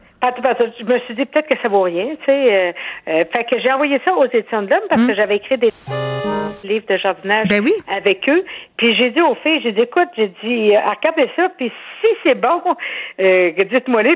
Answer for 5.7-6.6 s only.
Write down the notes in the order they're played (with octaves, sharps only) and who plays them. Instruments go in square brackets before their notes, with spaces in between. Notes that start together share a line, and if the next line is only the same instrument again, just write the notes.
[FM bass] C3 [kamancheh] G#4 D5
[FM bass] G1 [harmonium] D#3 G3 D#4 [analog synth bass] G#3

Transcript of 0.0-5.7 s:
Pantoute. Je me suis dit peut-être que ça vaut rien, tu sais. euh, euh, fait que j'ai envoyé ça aux éditions de l'homme parce que j'avais écrit des